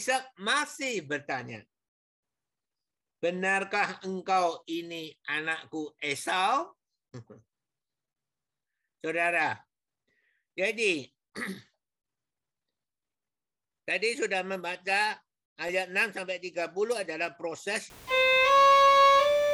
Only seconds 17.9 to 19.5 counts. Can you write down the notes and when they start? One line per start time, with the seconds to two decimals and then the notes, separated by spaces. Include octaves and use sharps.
18.08 C5
18.45 C#5
19.19 D5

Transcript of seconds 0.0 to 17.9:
Ishak masih bertanya, Benarkah engkau ini anakku Esau? Saudara, jadi tadi sudah membaca ayat 6 sampai 30 adalah proses